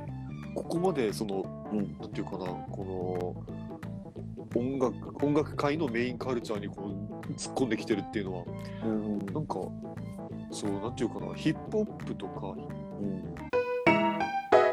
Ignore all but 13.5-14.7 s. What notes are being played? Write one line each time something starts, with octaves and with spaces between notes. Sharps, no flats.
B4
E3 G#3 E5 A#5 C#7 E7
G5
F#4 G#4 B4 D#5 E5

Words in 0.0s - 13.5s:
ここまでそのうん。なんていうかなこの音楽音楽界のメインカルチャーにこう突っ込んできてるっていうのはうん。なんかそうなんていうかなヒップホップとかうん。